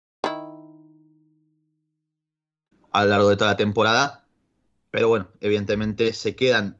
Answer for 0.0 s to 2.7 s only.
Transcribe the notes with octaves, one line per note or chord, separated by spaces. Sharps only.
D#3 E4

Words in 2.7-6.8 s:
a lo largo de toda la temporada. Pero bueno, evidentemente se quedan